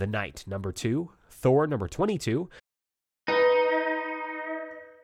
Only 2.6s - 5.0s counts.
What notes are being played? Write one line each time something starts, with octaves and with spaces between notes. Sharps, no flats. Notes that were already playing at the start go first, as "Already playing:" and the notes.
D#4 B4